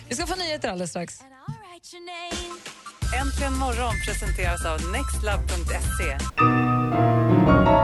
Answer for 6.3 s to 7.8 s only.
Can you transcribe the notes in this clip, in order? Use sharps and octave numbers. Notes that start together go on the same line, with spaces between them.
B2 D#3 D6 D#6 A6 E7
A#2 D#3 E4 F5
G#2 D3 D#3 F3 F#3
D#1 B1 C#4 D#5 C#6 F6
C#5 E5 A5 A#5